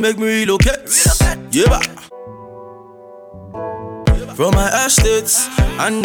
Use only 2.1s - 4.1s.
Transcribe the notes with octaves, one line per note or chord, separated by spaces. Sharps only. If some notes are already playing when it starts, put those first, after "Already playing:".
Already playing: G3 B3 F#4 B4
A2
F#2
G2
A2 A3 E4 B4
A2